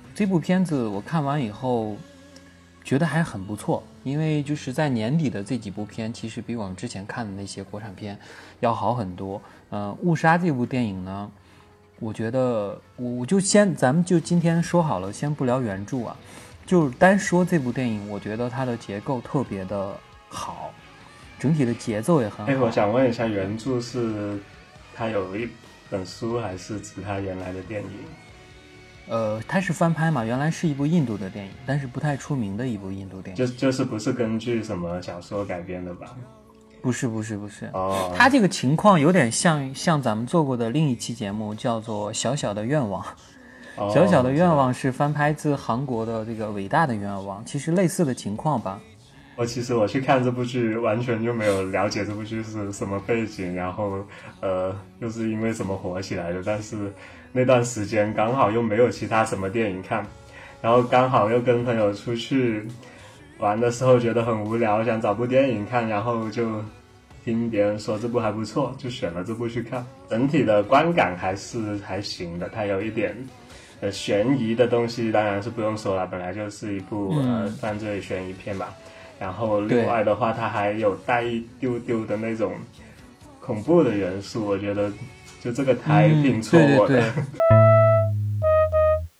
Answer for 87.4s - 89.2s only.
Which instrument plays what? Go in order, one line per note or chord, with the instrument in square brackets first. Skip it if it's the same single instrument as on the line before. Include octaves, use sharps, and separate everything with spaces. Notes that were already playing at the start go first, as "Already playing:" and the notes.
Already playing: [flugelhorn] E5
[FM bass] A2
G#2
[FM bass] F2 [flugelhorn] D#5
[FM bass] E2 [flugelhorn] D#5